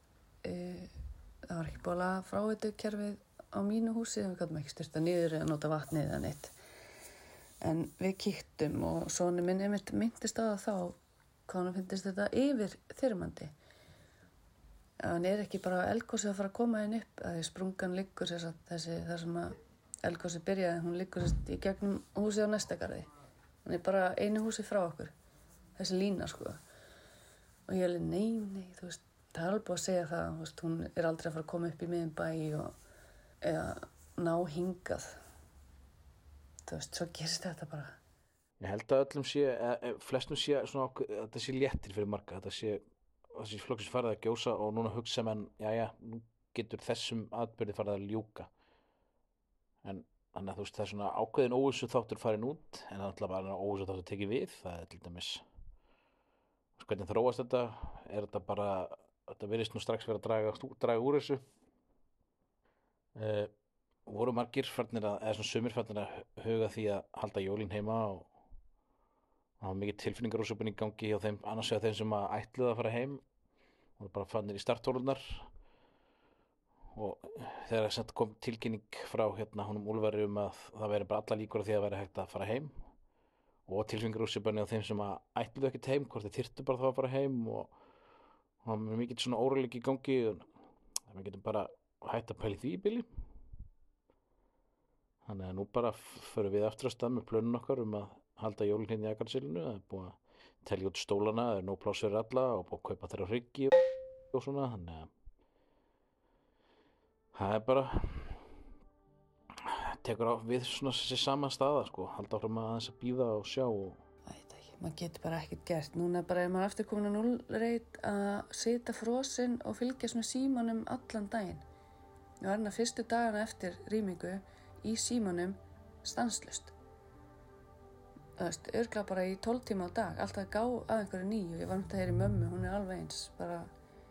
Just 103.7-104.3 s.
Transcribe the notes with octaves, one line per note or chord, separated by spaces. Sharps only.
C5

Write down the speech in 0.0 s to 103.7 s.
e, það var ekki búin að fráveitu kerfið á mínu húsi og við gáttum ekki styrta niður eða nota vatnið eða neitt. En við kýttum og svona minn myndist á það þá hann finnist þetta yfir þyrmandi. Hann er ekki bara elgósið að fara að koma inn upp? Að því sprungan liggur þessi þar sem að eldgósi byrjaði, hún liggur í gegnum húsið á næstakarði hún er bara einu húsi frá okkur. Þessi lína sko. Og ég hefði, nei, nei, þú veist það er alveg búin að segja það, veist, hún er aldrei að fara að koma upp í miðin bæ og eða ná hingað. Þú veist, svo gerist þetta bara Ég held að öllum sé, eða, flestum sé svona þetta sé léttir fyrir marga þetta sé, þessi flokksins farið að gjósa og núna hugsa menn, já já, nú getur þessum atbyrði farið að ljúka. En þannig að þú veist það er svona ákveðin óvissu þáttur farin út en það er alltaf bara óvissu þáttur tekið við það er til dæmis hvernig þróast þetta? Er þetta bara þetta verðist nú strax verið að draga, draga úr þessu? Uh, voru margir farnir að eða svona sumir farnir að huga því að halda jólín heima og það var mikið tilfinningarúsöpun í gangi hjá þeim annars vegar þeim sem að ætluða að fara heim. Og bara farnir í starthólunar og þegar það kom tilkynning frá hérna húnum Úlfari um að það veri bara alla líkur því að veri hægt að fara heim. Og úrsipöni á þeim sem að ætluðu ekkert heim, hvort þeir þyrtu bara þá að fara heim. Og það var mikið svona óruleik í gangi. Það við getum bara hægt að pæli því í bíli þannig að nú bara förum við aftur að stað með plönun okkar um að halda hérna í Akarsilinu það er búið að telja út stólana það er nóg pláss fyrir alla og búið að kaupa þeirra hryggi